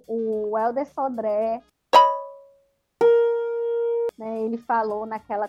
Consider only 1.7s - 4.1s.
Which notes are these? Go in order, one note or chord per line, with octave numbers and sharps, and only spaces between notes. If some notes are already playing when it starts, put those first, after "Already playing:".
C#5 D#5 B5
A#4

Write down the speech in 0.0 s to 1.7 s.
o Helder Sodré,